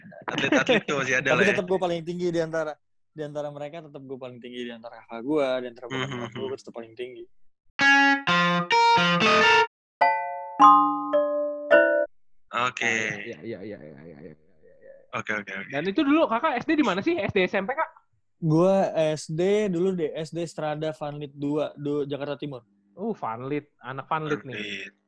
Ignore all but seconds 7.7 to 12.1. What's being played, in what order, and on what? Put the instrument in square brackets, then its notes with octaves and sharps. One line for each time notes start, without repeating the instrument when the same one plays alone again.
[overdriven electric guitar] C#4
F3
A#4
F3
A3 D#5
A4 A#4
[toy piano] C#5 F5 A5
D4 C6 D#6
D5
E4 B4 C5 D5 E5